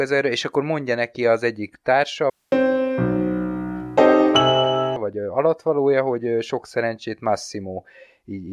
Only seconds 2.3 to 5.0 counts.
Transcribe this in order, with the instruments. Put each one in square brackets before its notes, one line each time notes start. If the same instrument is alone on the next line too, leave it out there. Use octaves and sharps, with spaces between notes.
[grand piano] C4
B1
C4 D#4 G4 A4 C5
C3 G#5 E6 F#7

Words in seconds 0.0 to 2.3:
ez, és akkor mondja neki az egyik társa,